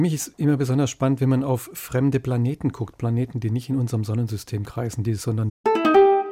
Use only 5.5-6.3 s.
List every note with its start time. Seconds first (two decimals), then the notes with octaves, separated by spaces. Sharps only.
5.66 A4
5.75 E4
5.85 D#4
5.94 G4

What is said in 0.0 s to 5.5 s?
mich ist immer besonders spannend, wenn man auf fremde Planeten guckt, Planeten, die nicht in unserem Sonnensystem kreisen, die, sondern